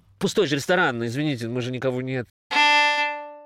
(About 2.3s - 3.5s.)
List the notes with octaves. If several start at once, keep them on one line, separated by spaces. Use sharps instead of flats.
D4